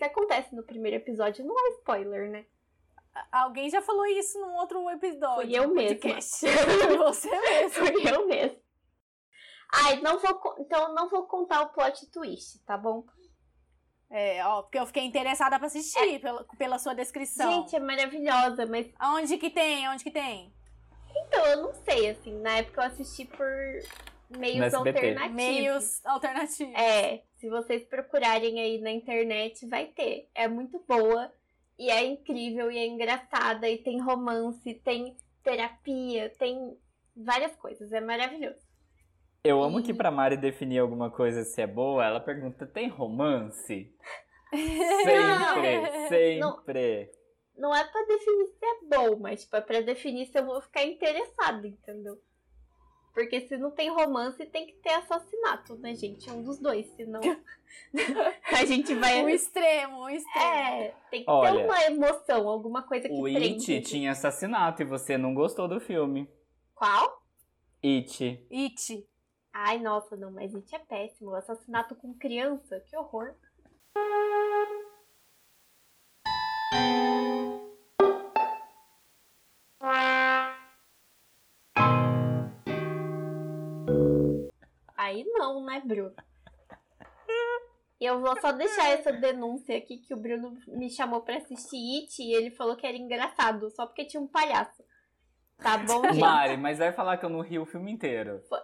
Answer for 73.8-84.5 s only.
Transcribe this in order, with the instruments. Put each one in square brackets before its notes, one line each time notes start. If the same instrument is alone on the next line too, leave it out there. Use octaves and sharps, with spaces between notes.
[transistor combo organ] G#4
[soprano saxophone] A5 [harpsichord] B5
[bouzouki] B3 C4 [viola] G#4 [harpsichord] G5 B5
[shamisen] G4
A5
[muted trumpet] C4
[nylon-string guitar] G#2 B2 D#3 [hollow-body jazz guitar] G#5 C6 [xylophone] E6 C#7
[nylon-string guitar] D#3 F#4 G4
[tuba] D2 [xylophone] B4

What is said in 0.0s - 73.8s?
Se acontece no primeiro episódio, não é spoiler, né? Alguém já falou isso num outro episódio. Fui eu do mesma. podcast. Foi você mesmo. Fui eu mesmo. Ai, não vou, então não vou contar o plot twist, tá bom? É, ó, porque eu fiquei interessada pra assistir pela, pela sua descrição. Gente, é maravilhosa, mas Aonde que tem? Aonde que tem? então eu não sei, assim. Na época eu assisti por meios alternativos. Meios alternativos. É, se vocês procurarem aí na internet, vai ter. É muito boa e é incrível e é engraçada e tem romance, tem terapia, tem várias coisas. É maravilhoso. Eu amo E- que pra Mari definir alguma coisa se é boa, ela pergunta, tem romance? Sempre, sempre. Não é pra definir se é bom, mas tipo, é pra definir se eu vou ficar interessada, entendeu? Porque se não tem romance, tem que ter assassinato, né, gente? Um dos dois, senão a gente vai. Um extremo, um extremo. É, tem que Olha, ter uma emoção, alguma coisa que O prende. It tinha assassinato e você não gostou do filme. Qual? It. It. Ai, nossa, não, mas It é péssimo. Assassinato com criança, que horror.